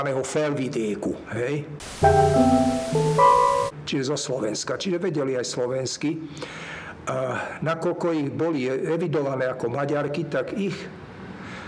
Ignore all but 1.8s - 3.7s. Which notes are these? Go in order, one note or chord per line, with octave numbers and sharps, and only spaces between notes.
F2 D3 G4 G#4 E5 G5
B3 C4 E5
D#3 A4
B4 C#5 B5 C6 D6